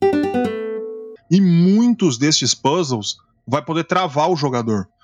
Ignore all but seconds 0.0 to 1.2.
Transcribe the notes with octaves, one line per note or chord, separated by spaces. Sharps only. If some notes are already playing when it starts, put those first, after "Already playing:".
G4
D4
G4
B3
A3